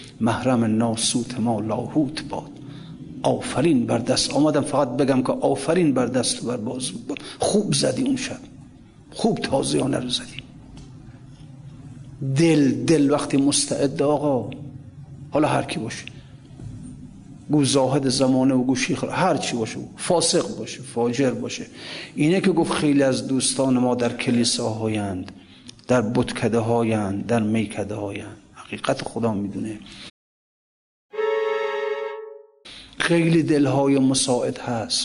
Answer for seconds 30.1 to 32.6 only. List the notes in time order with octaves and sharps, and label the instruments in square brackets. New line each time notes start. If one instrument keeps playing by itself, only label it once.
[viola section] G#4 A4 C#5 A#5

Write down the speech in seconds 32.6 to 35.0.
خیلی دلهای مساعد هست.